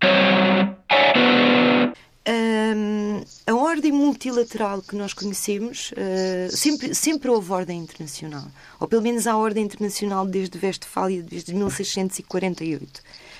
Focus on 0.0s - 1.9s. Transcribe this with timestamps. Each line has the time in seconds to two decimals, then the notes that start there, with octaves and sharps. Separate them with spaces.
0.03 F#3 G3 C4 F#4 C5 C#5
0.91 C#5 D5 E5 F#5 G#5
1.15 B3 D4 E4 F#4 B4 C5